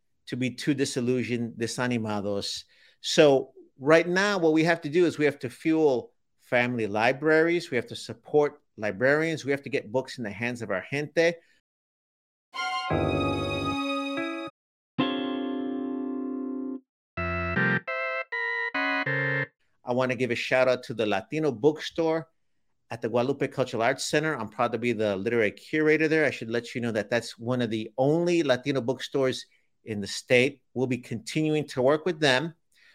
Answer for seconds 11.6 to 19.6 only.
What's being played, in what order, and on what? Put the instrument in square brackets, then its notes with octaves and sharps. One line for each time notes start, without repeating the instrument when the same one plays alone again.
[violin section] F#5 C6 F6
[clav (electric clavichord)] G1 D#2 E4 [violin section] C#4 D#6
[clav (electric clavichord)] E4
[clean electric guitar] C4 D4 F4 G4 A4 C#5
[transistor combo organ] F2 E5
C3 F3 G3 A3 G4 A#4
C5 E5
A#4 B5
C#4 D#5 F#5 B5 C6
C#3 A4 A#4 C5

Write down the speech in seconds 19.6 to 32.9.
I want to give a shout out to the Latino bookstore at the Guadalupe Cultural Arts Center. I'm proud to be the literary curator there. I should let you know that that's one of the only Latino bookstores in the state. We'll be continuing to work with them.